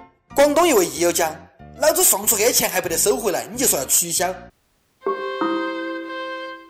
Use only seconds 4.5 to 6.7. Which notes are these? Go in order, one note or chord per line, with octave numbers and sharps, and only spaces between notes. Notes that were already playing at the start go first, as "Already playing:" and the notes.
G4 C5
E4 D#6
C5